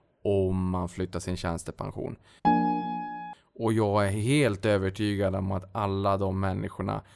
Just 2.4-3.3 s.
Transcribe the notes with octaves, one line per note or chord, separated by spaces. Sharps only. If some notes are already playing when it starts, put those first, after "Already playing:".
F3 A#3 D4 G#5